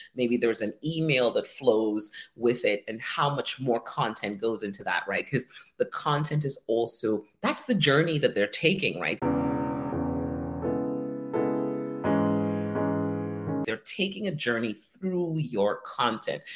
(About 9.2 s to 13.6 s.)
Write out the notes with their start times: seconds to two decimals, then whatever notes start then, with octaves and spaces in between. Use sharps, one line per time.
9.22 E1 E2 C#3 E3
9.92 E1 E2 C#3 E3
10.62 C#3 G#3 B3 E4 A4
11.33 C#3 G#3 B3 E4 A4
12.04 G#2 E3 G#3 C#4
12.75 G#2 E3 G#3 C#4
13.47 D#3 G#3 C#4